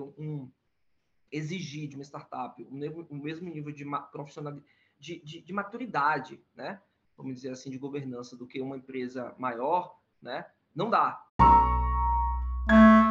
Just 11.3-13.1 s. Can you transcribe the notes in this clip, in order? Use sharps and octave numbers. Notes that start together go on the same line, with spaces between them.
B1 A#5 C#6 E6
A3 G#6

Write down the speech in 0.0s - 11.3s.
um exigir de uma startup o mesmo, nível de profissional de, de, de, maturidade, né? Vamos dizer assim, de governança do que uma empresa maior, né? Não dá,